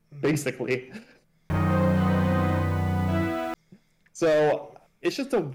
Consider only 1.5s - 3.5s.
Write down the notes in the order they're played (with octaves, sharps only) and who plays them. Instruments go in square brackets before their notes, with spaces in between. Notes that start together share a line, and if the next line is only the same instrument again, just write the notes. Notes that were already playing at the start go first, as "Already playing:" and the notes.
Already playing: [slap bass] F#2 D#3 F#3 [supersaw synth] D#4 D#5
[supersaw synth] C4 C5
B3 B4
E4 E5